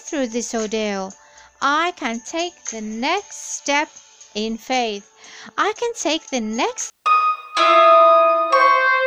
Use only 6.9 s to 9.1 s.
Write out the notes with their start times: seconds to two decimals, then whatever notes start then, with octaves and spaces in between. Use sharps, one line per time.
7.06 D#6
7.57 E4 F4 E5 D#6
8.52 C5 C#6